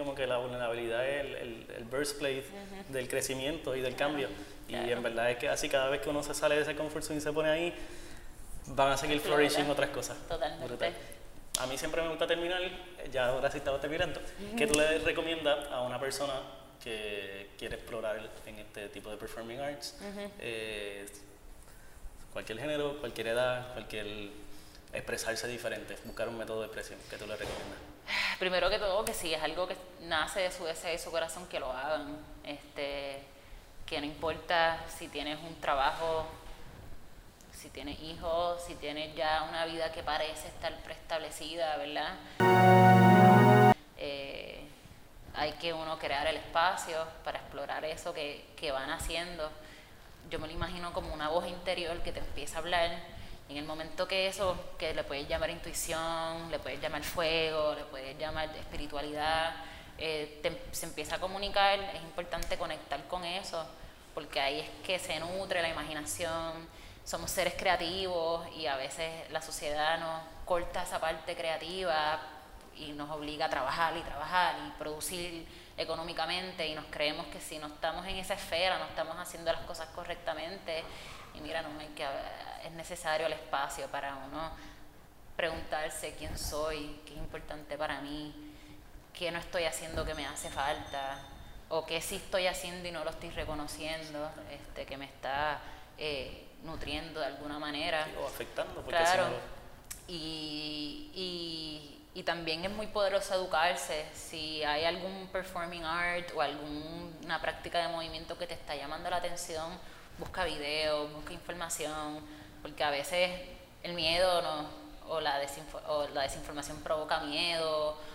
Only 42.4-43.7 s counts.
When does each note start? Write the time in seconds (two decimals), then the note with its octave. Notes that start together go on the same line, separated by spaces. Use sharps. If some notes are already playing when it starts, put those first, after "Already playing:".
Already playing: A#2 F#3 F#5 A#5
43.09 B2 G#3